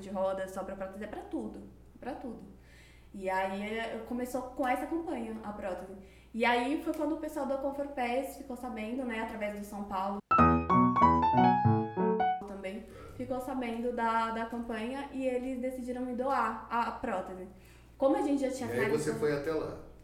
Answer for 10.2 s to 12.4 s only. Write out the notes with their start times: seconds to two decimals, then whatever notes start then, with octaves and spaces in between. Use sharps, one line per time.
10.31 E6
10.38 E2 D#6
10.70 B2 F#3 C#6
10.96 C#6
11.01 E2 B5
11.22 A5
11.33 B2 F#3 F#5
11.44 G#5
11.65 A2
11.97 F#3 A3
12.20 F#5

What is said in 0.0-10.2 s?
de rodas, só pra prótese, é pra tudo. Pra tudo. E aí é, começou com essa campanha, a prótese. E aí foi quando o pessoal da Conforpes ficou sabendo, né, através do São Paulo